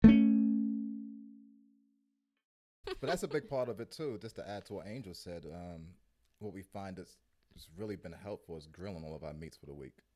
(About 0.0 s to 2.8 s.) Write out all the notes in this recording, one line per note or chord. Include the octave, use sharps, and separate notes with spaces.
A3 C#4